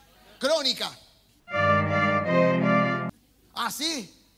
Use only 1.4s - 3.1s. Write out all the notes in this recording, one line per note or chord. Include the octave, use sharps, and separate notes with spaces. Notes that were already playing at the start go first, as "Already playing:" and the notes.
G2 D#3 G#3 D5 F5
D5 F5
C3 F3 G#3 C5 D#5
D5 F5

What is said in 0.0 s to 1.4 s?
Crónica.